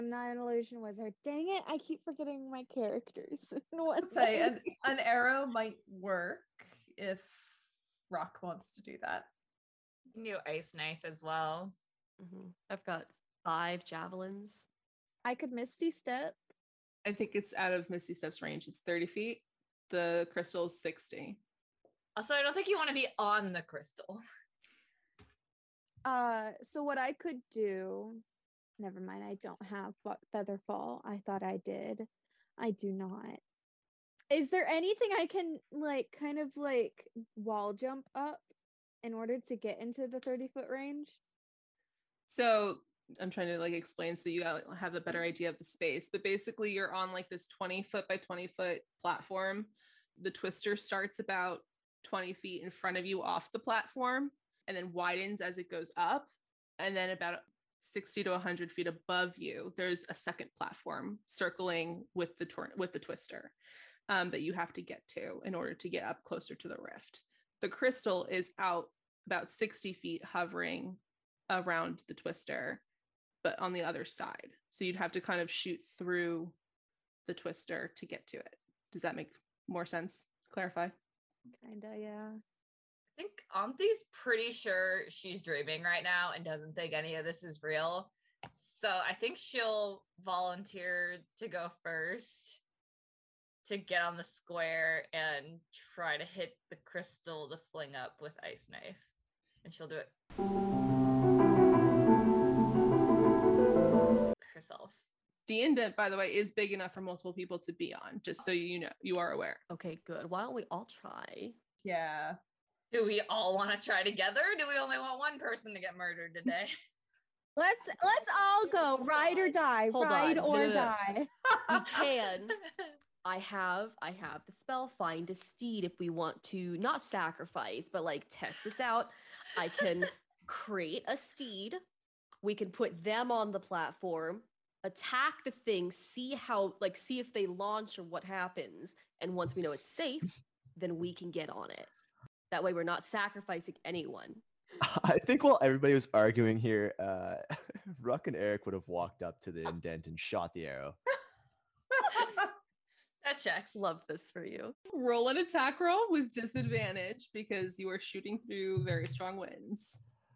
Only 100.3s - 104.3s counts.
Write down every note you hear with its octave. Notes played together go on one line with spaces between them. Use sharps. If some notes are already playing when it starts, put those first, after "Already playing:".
G3
G3
C3
C3
C3
C3 F#4
G3 E4 G4
C3 F#4
B2 E4
B2
A3
F#3
C3
A3
C3 F#4
C3 E4 G4
A3 E4 G4
A4
A2 E4 G4
F#3 F#4 A4
A3 G4 B4
E3 C5 E5
A3 B4 D5
A3 B4 D5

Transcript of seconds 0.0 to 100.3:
I'm not an illusion wizard. Dang it! I keep forgetting my characters. What Say an, an arrow might work if Rock wants to do that. New ice knife as well. Mhm. I've got five javelins. I could misty step. I think it's out of Misty Step's range. It's 30 feet. The crystal is 60. Also, I don't think you want to be on the crystal. Uh, so what I could do, never mind, I don't have fe- Featherfall. I thought I did. I do not. Is there anything I can like kind of like wall jump up in order to get into the 30 foot range? So I'm trying to like explain so you have a better idea of the space. But basically, you're on like this 20 foot by 20 foot platform. The twister starts about 20 feet in front of you off the platform and then widens as it goes up. And then about 60 to 100 feet above you, there's a second platform circling with the tor- with the twister um, that you have to get to in order to get up closer to the rift. The crystal is out about 60 feet hovering around the twister, but on the other side. So you'd have to kind of shoot through the twister to get to it. Does that make more sense? Clarify? Kinda, yeah. I think Aunty's pretty sure she's dreaming right now and doesn't think any of this is real. So I think she'll volunteer to go first to get on the square and try to hit the crystal to fling up with ice knife. And she'll do it